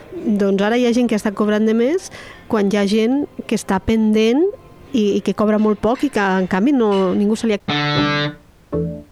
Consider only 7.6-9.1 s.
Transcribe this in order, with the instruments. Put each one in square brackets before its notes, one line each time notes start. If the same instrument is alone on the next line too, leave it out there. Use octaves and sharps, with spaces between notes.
[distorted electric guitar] D3
[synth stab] D2 C3 E3 G3 D4
E2 E3 A3 D4